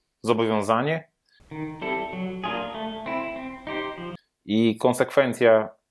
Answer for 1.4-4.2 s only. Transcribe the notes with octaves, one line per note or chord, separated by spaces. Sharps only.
D#3
G3 C4 E4 A4
F#3
A#3 D4 F4 G#4
A3
C4 E4
C4
D#4 G4 C5
F3